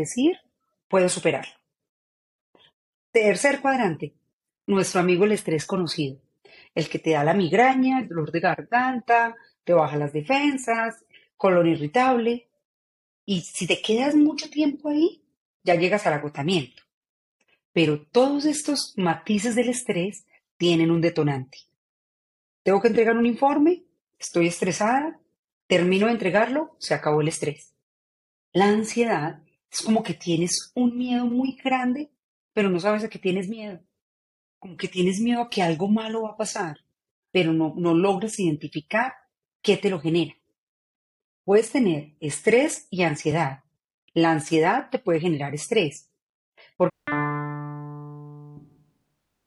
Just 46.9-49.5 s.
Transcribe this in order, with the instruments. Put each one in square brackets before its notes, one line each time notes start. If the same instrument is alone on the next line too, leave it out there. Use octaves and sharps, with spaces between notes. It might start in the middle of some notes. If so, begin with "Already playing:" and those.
[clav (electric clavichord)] D3 D4